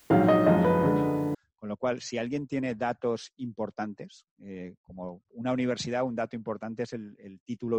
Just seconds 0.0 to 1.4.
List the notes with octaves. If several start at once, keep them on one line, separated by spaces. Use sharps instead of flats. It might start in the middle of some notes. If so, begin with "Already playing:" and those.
A#1 G#2 F#3 F5
D#5
F#1 F#2 F3 G#3 D#5
B4
D3 G#3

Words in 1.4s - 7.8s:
Con lo cual, si alguien tiene datos importantes, eh, como una universidad, un dato importante es el, título